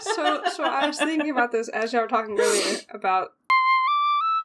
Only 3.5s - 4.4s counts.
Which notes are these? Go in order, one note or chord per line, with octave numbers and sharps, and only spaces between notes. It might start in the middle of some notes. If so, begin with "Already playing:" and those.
Already playing: C6
D6
E6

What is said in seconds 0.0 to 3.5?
so, so I was thinking about this as y'all were talking earlier about